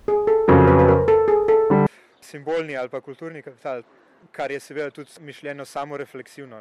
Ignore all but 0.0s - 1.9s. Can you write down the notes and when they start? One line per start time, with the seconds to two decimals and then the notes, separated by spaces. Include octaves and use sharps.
0.08 G#4
0.27 A4
0.48 F2 C#3 F#3 A#4
0.68 B4
0.79 B4
0.88 A#4
1.08 A4
1.28 G#4
1.48 A4
1.70 D3 G3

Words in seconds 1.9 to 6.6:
simbolni ali pa kulturni kapital, kar je seveda tudi mišljeno samo refleksivno.